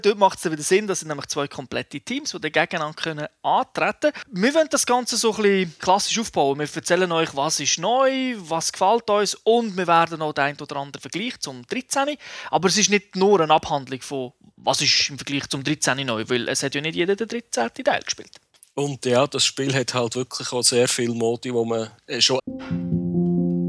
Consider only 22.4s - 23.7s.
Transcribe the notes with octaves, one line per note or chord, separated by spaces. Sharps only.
C4
F2
F2
F3
C4